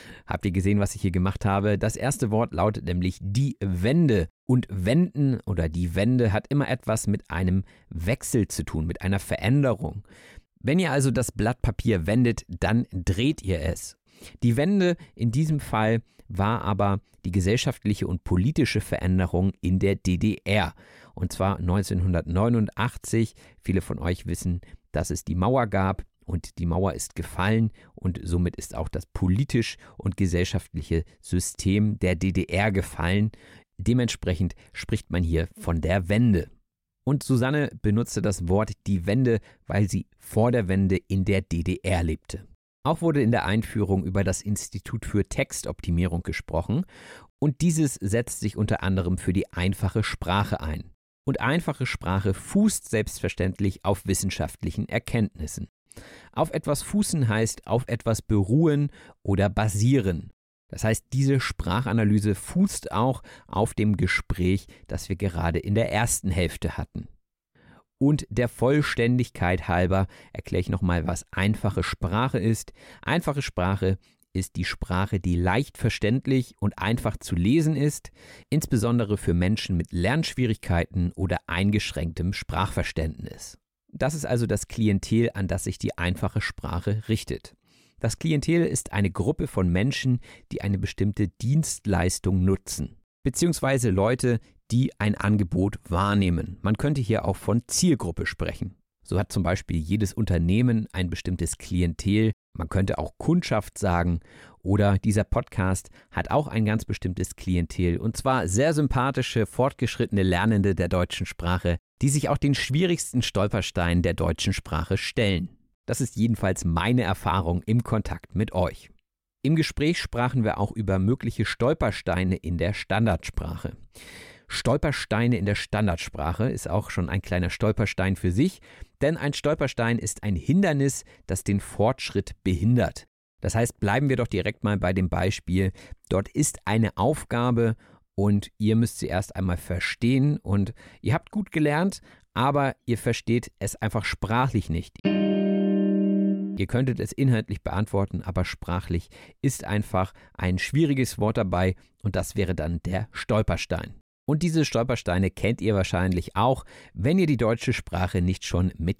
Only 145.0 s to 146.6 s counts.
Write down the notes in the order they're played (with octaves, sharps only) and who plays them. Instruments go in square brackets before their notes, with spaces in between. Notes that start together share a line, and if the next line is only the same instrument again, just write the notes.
[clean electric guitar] G3 D#4 F4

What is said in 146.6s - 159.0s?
Ihr könntet es inhaltlich beantworten, aber sprachlich ist einfach ein schwieriges Wort dabei und das wäre dann der Stolperstein. Und diese Stolpersteine kennt ihr wahrscheinlich auch, wenn ihr die deutsche Sprache nicht schon mit